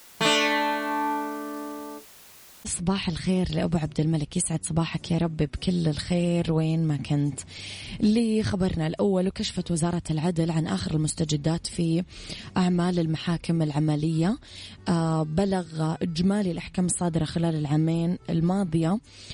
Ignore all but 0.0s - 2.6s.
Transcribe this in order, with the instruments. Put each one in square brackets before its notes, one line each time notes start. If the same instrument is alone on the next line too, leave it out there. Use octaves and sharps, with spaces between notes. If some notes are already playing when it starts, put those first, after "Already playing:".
[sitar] A3 D4